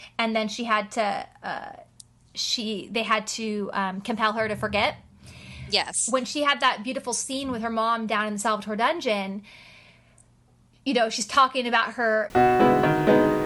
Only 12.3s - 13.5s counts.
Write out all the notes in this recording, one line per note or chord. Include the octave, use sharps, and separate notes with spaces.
B2 F#4
G#3 B3 E4
D#3
G#3 B3 D#4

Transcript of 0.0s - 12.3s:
and then she had to uh she they had to um, compel her to forget yes. when she had that beautiful scene with her mom down in the Salvatore dungeon, you know, she's talking about her.